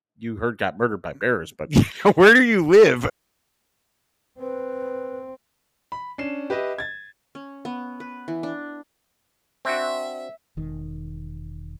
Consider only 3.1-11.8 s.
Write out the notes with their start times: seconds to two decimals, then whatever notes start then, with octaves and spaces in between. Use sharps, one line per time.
4.40 C4 B4
5.92 B5
6.18 C#4 D4 C7 E7
6.50 G4 B4 D#5 E5
6.78 G#6 A6
7.35 C#4
7.65 B3
8.00 B4
8.28 E3
8.43 D4
9.65 C4 D4 F#4 E5
10.57 E1 D#3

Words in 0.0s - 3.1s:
you heard got murdered by bears, but where do you live?